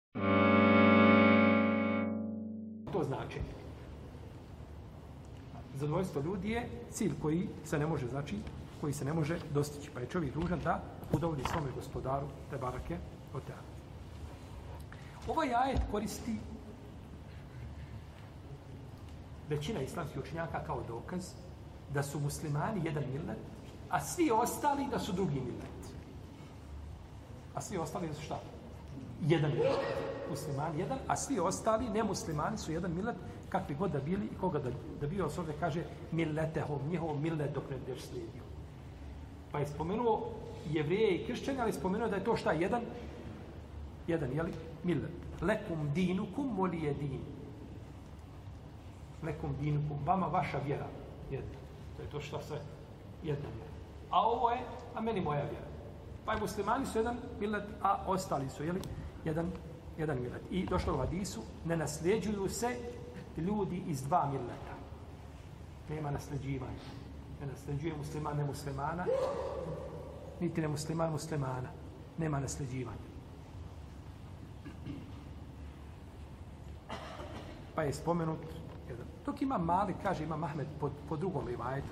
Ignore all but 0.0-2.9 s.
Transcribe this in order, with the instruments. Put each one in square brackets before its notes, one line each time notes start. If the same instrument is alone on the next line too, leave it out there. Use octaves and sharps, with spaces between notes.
[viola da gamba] G2 A3 C#4